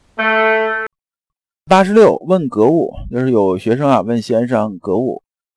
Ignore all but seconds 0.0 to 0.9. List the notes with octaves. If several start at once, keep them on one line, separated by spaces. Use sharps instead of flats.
A3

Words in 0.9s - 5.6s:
八十六问格物，就是有学生啊问先生格物，